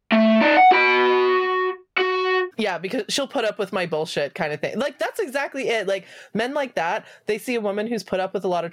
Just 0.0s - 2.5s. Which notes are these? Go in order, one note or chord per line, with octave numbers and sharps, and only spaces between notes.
A3
D#4 D5
F#5
F#4 B5
F#4